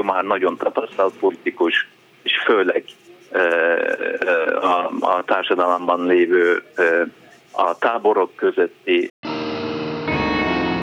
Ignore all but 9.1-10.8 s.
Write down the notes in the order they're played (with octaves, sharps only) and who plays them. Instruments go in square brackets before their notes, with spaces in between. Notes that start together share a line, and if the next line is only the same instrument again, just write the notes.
[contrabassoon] D#2 [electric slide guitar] D4 E4 A#4
[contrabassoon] D#2
[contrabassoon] E1 [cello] D2 F#4 [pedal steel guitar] D#4
[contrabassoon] C2 [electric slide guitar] A2 F3 F4